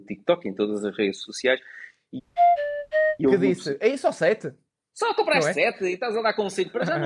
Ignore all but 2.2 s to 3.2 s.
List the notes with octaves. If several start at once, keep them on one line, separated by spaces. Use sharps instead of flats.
F5
D5
D#5